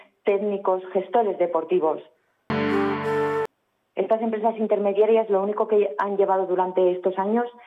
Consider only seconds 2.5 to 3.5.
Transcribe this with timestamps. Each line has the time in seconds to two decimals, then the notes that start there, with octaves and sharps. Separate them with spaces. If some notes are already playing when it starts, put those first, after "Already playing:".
Already playing: G2 D3 A3
2.70 G4
3.03 A4